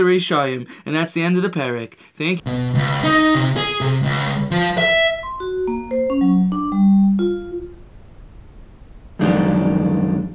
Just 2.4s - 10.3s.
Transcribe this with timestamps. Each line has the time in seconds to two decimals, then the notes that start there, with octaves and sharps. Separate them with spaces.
2.46 B2
2.75 C#2
3.04 D#4
3.35 C3
3.57 G#4
3.81 C3
4.03 C#2
4.51 F3
4.78 E5
5.23 C6
5.40 F#4
5.68 A#3
5.91 C5
6.10 C#4
6.21 F#3
6.52 D4
6.72 G3
7.19 F4
9.19 F#2 D#3 F3 G#3 D4